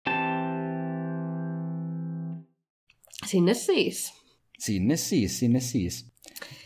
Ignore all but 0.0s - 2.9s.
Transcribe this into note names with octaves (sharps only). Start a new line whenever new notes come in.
E3 C4 G4 A5